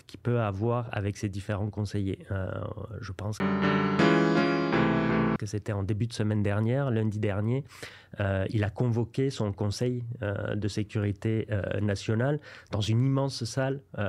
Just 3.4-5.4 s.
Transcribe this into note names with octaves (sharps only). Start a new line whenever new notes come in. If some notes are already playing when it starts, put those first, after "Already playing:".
Already playing: F#2 D3 G3
F#2 D3 G3
E3 G#3 C#4 F4
E3 G#3 C#4 F4
C#2 C3 E3 A3
C#2 C3 E3 A3